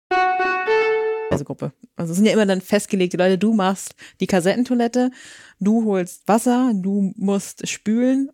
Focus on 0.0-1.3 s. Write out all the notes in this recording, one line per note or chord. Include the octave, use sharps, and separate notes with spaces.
F#4
F#4
A4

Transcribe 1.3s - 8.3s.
Reisegruppe. Also es sind ja immer dann festgelegte Leute. Du machst die Kassettentoilette, du holst Wasser, du musst spülen.